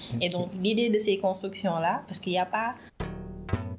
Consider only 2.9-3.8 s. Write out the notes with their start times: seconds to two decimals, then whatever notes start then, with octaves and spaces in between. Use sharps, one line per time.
3.00 D#1 D#3 F#3
3.52 F#2 A2 B3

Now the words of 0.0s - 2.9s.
Et donc l'idée de ces constructions-là, parce qu'il n'y a pas